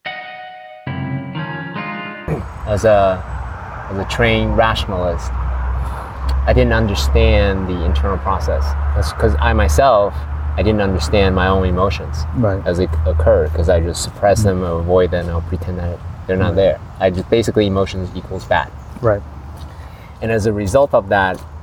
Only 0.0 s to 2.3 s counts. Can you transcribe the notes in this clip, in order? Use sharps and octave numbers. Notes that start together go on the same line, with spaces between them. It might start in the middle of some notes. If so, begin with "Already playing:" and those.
D#5 F#5
C#2 F#2 C3 E4
D#3 F3 C#4
G#3 D4 D#4 F4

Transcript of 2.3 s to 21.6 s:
As a as a trained rationalist, I didn't understand the internal process. That's because I myself I didn't understand my own emotions right. as they occur because I just suppress them or avoid them or pretend that they're not right. there. I just basically emotions equals bad. Right. And as a result of that,